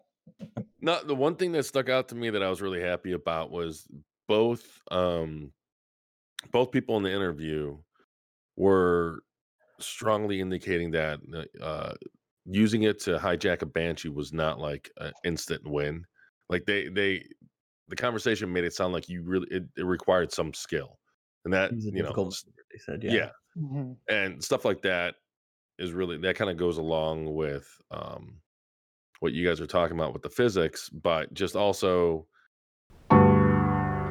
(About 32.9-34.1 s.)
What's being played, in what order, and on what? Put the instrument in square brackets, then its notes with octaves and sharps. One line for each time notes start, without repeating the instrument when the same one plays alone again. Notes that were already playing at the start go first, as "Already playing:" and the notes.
[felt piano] D2 G2 B4 A5 C#6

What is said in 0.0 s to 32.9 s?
no, the one thing that stuck out to me that I was really happy about was both um, both people in the interview were strongly indicating that uh, using it to hijack a banshee was not like an instant win. Like they they the conversation made it sound like you really it, it required some skill, and that It was a you know difficult s- number, they said, yeah. yeah. Mhm. and stuff like that is really that kind of goes along with um what you guys are talking about with the physics but just also